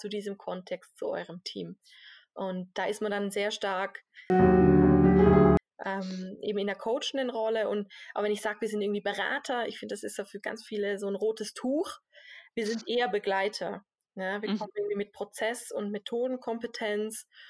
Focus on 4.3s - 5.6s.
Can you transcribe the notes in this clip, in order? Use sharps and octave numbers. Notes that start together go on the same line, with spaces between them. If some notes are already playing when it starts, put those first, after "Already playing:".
Already playing: F#3 F#4
D#2
D3
D#2
F#3 G4
G#4
D2
G#4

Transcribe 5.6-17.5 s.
ähm, eben in der coachenden Rolle. Und aber wenn ich sage, wir sind irgendwie Berater, ich finde, das ist ja für ganz viele so ein rotes Tuch. Wir sind eher Begleiter. Ja? Wir mhm. kommen irgendwie mit Prozess- und Methodenkompetenz